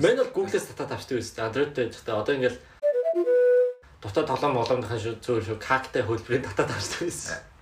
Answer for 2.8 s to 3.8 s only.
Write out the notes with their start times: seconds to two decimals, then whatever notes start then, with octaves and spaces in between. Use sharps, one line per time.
2.83 D5
2.93 B4
3.04 E5
3.15 F4
3.25 B4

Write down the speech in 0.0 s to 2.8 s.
Мен бол Google-с татаад авчдаг байсан. Android-тэй гэхдээ одоо ингээл